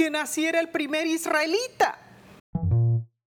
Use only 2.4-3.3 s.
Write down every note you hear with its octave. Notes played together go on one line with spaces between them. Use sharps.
E3
F#2
A#2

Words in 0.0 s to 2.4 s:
que naciera el primer israelita.